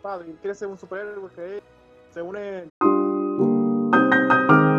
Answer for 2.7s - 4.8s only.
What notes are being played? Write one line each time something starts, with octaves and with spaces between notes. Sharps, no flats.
G3 D4 F4 C6 D#6
D3 G3 A#3
C3 G3 C4 D#4 D#6 G6
G6 A#6
D#6 G6
D#3 G#3 C4 D6 F6